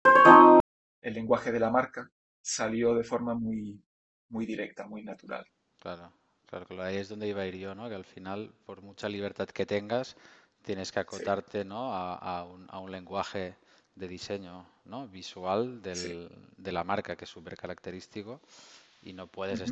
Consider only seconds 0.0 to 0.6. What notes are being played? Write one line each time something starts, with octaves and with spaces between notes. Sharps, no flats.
C5
C#5
F3 C4 D#4 D#5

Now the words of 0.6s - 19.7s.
el lenguaje de la marca, salió de forma muy, muy directa, muy natural. Claro, claro, claro, ahí es donde iba a ir yo, ¿no? Que al final, por mucha libertad que tengas, tienes que acotarte, sí. ¿no? A, a, un, a, un, lenguaje de diseño, ¿no? Visual del, sí. de la marca que es súper característico y no puedes uh -huh.